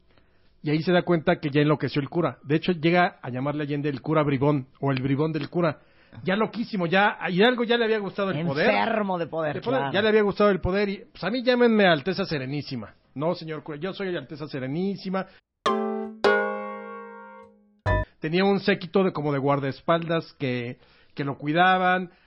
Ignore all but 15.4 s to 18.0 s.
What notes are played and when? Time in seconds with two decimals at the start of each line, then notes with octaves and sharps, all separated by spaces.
15.66 A3 G4 C#5 C6 D6
16.24 G#3 A#4 C5 C#6
17.86 G#1 G2 D#5 B5 A6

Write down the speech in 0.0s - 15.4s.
Y ahí se da cuenta que ya enloqueció el cura. De hecho, llega a llamarle Allende el cura bribón o el bribón del cura. Ya loquísimo, ya a Hidalgo ya le había gustado el poder. Enfermo de poder, De poder, claro. Ya le había gustado el poder y pues a mí llámenme Alteza Serenísima. No, señor yo soy Alteza Serenísima.